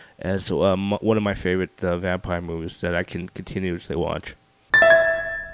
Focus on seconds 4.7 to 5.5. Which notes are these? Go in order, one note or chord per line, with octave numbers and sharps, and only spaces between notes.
A6
E5
G#6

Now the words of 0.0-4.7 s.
as um, one of my favorite uh, vampire movies that I can continuously watch.